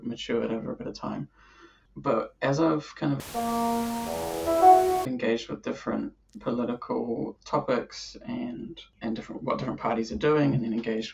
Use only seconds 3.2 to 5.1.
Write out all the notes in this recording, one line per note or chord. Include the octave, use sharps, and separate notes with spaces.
A#3
E2
E4
F#4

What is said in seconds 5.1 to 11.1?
engaged with different political topics and and different what different parties are doing, and then engaged